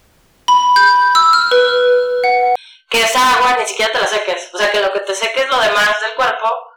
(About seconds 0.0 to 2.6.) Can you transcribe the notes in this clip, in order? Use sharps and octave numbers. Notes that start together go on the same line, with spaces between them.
B5
G6
E6
F6
B4
F#5